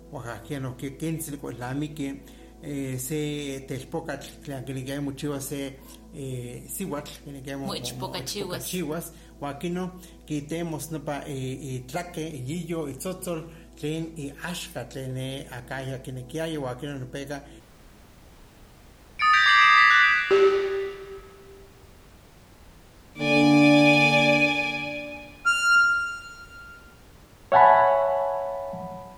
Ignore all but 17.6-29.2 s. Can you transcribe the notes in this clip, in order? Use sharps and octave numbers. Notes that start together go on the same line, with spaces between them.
D#6 A6 C#7 D7
G6 G#6 A#6 B6 D7 F7
D6 G#6 C7 F7 F#7
G#6 E7 F7
A#6 B6
F#6 F7
G4
D3 A#3 D4 D5 G#5
F6
C#5 E5 F#5 G#5 A5 B5